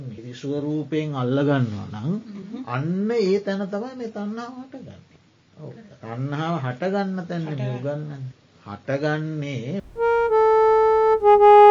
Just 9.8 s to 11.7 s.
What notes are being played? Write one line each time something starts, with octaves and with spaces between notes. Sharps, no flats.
A#4
A4
G#4
G#4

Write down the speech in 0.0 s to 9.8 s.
මිරිස්වරූපයෙන් අල්ලගන්නවා නං අන්න ඒ තැන තමයි මේ තන්නාවට ගන්න. තන්නාව හටගන්න තැන්න ගන්න. හටගන්නේ